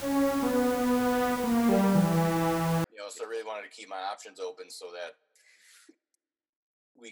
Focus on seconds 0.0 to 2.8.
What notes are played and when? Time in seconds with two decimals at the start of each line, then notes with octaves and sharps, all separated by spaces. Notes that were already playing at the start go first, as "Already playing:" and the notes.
Already playing: C#4
0.43 B3
1.44 A#3
1.69 G3
1.95 E3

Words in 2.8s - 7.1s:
you know so i really wanted to keep my options open so that we